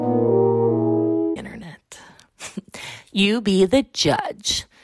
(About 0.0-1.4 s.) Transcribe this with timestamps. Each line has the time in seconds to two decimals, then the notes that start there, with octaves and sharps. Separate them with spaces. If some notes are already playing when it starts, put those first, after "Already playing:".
Already playing: A#2 B3 D#4
0.26 G4 A#4
0.66 E4 G#4